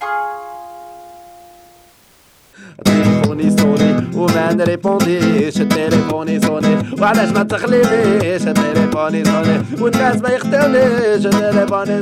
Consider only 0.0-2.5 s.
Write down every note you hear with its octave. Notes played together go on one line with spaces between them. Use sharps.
F4 G#4 C#6 D#6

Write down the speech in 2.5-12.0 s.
تليفوني صوني وما نريبونديش التليفوني صوني وعلاش ما تخلينيش التليفوني صوني والناس ما يخدونيش التليفوني